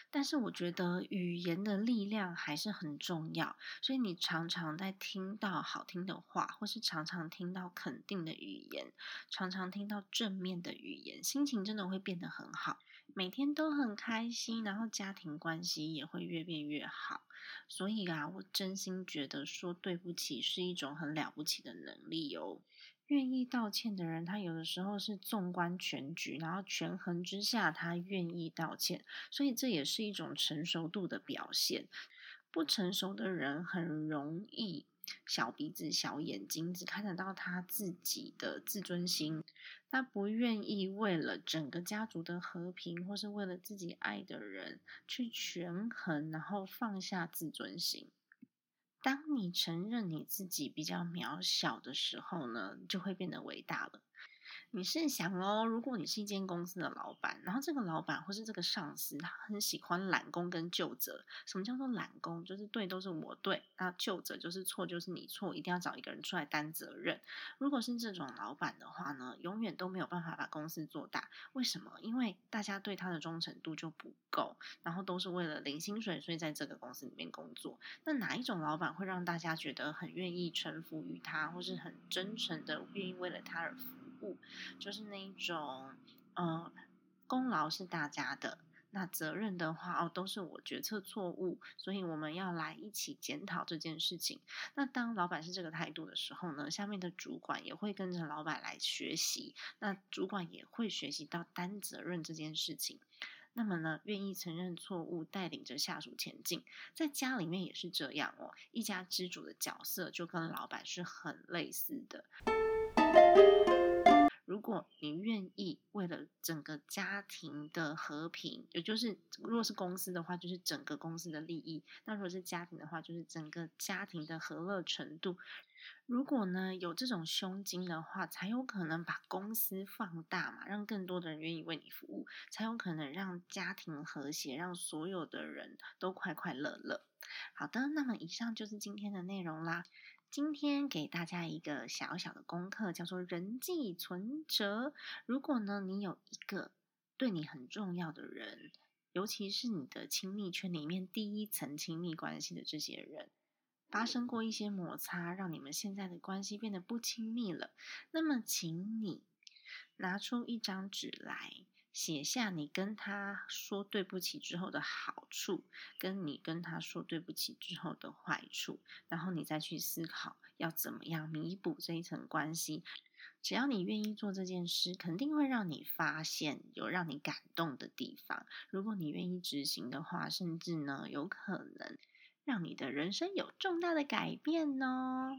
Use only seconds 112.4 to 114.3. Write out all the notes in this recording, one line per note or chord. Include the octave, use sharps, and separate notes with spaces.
A4 A5
D#4 E5 A5
F4 D#5 F5
G4 G#4 D#5
F4 C5
D4 F4 F5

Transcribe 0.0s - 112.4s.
但是我觉得语言的力量还是很重要，所以你常常在听到好听的话，或是常常听到肯定的语言，常常听到正面的语言，心情真的会变得很好，每天都很开心，然后家庭关系也会越变越好。所以啊，我真心觉得说对不起是一种很了不起的能力哦。愿意道歉的人，他有的时候是纵观全局，然后权衡之下，他愿意道歉，所以这也是一种成熟度的表现。不成熟的人很容易小鼻子小眼睛，只看得到他自己的自尊心，他不愿意为了整个家族的和平，或是为了自己爱的人去权衡，然后放下自尊心。当你承认你自己比较渺小的时候呢，就会变得伟大了。你试想哦，如果你是一间公司的老板，然后这个老板或是这个上司，他很喜欢揽功跟就责。什么叫做揽功？就是对都是我对，那就责就是错就是你错，一定要找一个人出来担责任。如果是这种老板的话呢，永远都没有办法把公司做大。为什么？因为大家对他的忠诚度就不够，然后都是为了领薪水，所以在这个公司里面工作。那哪一种老板会让大家觉得很愿意臣服于他，或是很真诚的愿意为了他而服务？就是那一种，嗯，功劳是大家的，那责任的话，哦，都是我决策错误，所以我们要来一起检讨这件事情。那当老板是这个态度的时候呢，下面的主管也会跟着老板来学习，那主管也会学习到担责任这件事情。那么呢，愿意承认错误，带领着下属前进，在家里面也是这样哦。一家之主的角色就跟老板是很类似的。